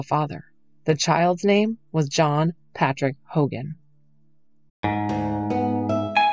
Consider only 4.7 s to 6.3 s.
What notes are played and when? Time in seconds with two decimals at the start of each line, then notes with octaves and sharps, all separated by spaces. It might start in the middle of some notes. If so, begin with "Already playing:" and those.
4.84 G#2
5.09 D2
5.50 B3
5.89 E5
6.17 G#5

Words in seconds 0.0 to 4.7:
father. The child's name was John Patrick Hogan.